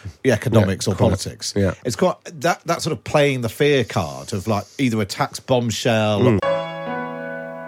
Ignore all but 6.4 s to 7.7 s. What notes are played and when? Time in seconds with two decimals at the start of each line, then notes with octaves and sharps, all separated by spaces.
6.42 E3 C#5
6.86 B3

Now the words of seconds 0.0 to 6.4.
economics Yeah, or politics, yeah. it's quite that that sort of playing the fear card of like either a tax bombshell Mm.